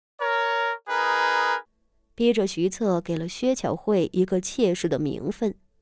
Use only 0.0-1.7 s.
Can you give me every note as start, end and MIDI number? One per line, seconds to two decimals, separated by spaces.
0.20 0.71 70
0.20 0.71 73
0.87 1.55 63
0.87 1.55 68
0.87 1.55 70
0.87 1.55 71